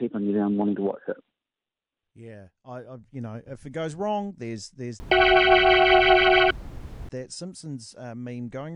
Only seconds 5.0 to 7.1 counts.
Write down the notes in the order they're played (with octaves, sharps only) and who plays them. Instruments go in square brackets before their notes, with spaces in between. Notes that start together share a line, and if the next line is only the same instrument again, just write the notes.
[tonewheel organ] F#4 E5 F#5 G5